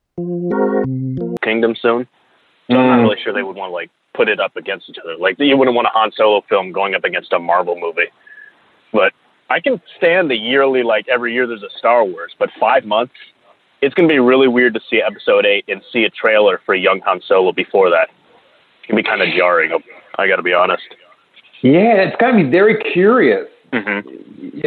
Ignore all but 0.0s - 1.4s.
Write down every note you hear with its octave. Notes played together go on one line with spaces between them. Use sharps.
F3
G#3 C4 F#4 A#4
C3
F3 A#3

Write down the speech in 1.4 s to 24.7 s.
Kingdom soon. So I'm not Mm. really sure they would want to like put it up against each other. Like you wouldn't want a Han Solo film going up against a Marvel movie. But I can stand the yearly like every year there's a Star Wars, but five months, it's gonna be really weird to see Episode Eight and see a trailer for young Han Solo before that. It can be kind of jarring. I got to be honest. Yeah, it's going to be very curious. hmm You